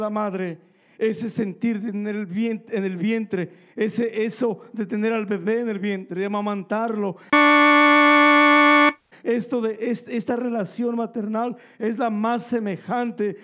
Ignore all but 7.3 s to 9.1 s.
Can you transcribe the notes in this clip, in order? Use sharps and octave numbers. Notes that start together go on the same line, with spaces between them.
D4 C#6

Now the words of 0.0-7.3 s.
la madre ese sentir en el vientre, en el vientre ese, eso de tener al bebé en el vientre, de amamantarlo,